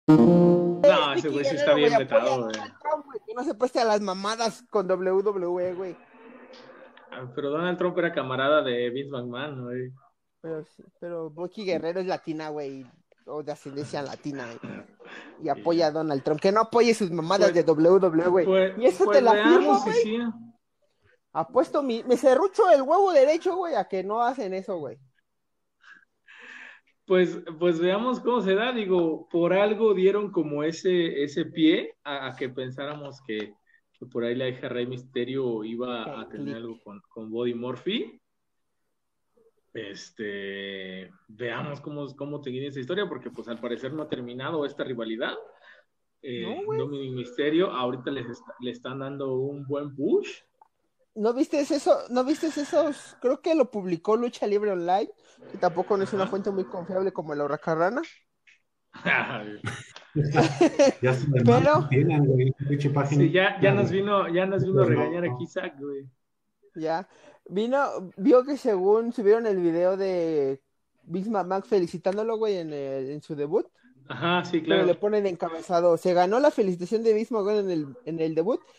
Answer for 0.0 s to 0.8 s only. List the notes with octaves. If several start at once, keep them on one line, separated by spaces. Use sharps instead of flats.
D#3
A#2
F3